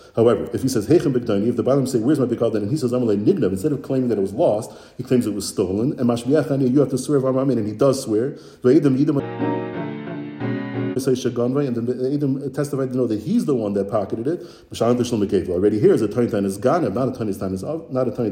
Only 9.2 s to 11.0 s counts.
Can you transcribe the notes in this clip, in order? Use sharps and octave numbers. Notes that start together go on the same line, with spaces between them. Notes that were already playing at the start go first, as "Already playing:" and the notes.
Already playing: A#2 F#3 A#3 D#4
A#2 F#3 A#3 D#4
D3 F3 A3
D3 F3 A3
B2 G#3 C#4
B2 G#3 C#4